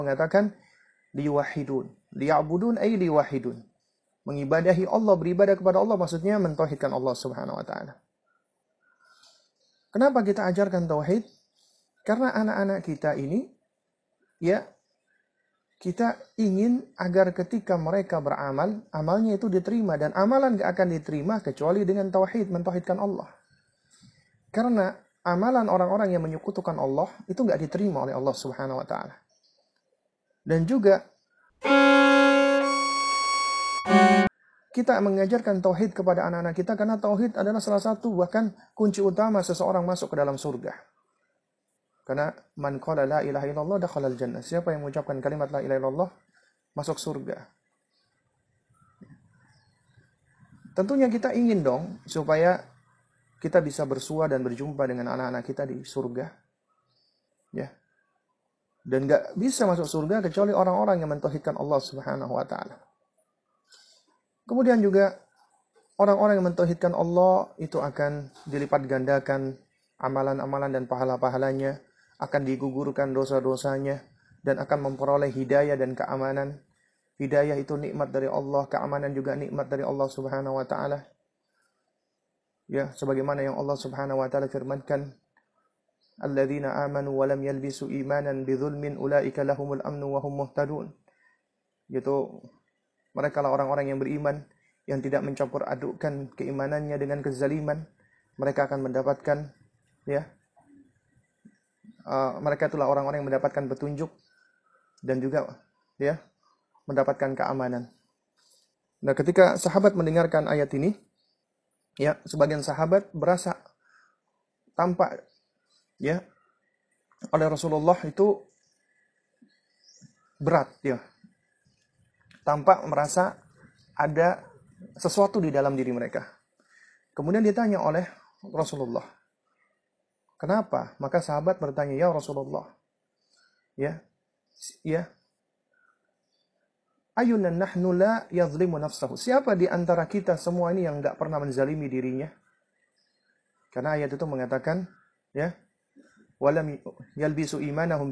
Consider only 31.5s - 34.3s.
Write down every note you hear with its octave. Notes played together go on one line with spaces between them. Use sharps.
C#4 C5 C#5
C#6
G3 G#3 F#4 G4 C#5 F#5